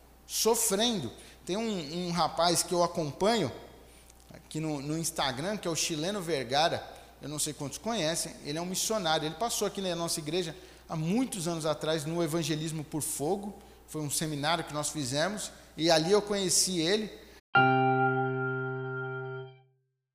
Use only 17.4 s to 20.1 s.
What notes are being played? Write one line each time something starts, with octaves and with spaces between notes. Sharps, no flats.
C3 G4 G5 F6